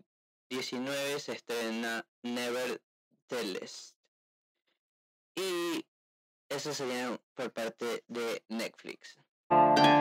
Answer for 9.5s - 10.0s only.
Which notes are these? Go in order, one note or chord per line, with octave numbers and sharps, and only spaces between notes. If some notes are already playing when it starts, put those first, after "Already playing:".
Already playing: D3 F3 A3
D3 G5
G#5